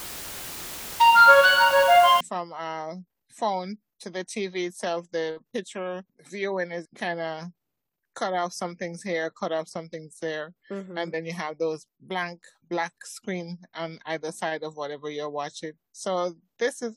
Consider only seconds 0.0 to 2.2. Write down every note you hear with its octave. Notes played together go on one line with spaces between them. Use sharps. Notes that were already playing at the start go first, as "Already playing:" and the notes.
A#5
F6
C#5
F#6
A#5
C#5
F5
C6